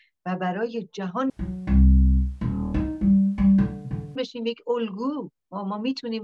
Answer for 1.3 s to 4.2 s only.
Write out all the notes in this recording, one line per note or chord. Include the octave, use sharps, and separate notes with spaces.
F#3
C2
D#1
D#4
G3
G3
D3
D3